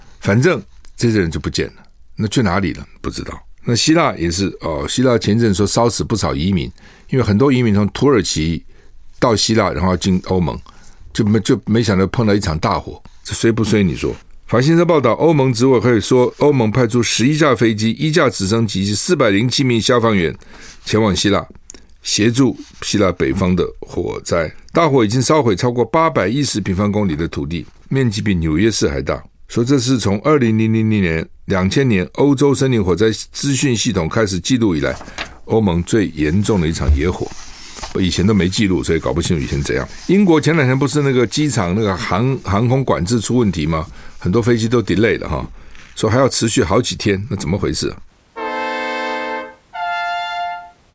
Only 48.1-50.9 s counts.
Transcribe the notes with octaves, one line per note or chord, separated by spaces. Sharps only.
B3 D#4 A4 C5
F5 A5